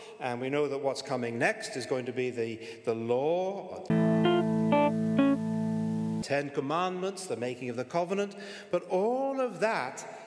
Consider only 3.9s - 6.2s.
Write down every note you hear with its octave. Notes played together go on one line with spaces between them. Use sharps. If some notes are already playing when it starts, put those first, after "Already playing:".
Already playing: A2 E3 A3
F4
D4
C#4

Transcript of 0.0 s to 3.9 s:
And we know that what's coming next is going to be the, the law, the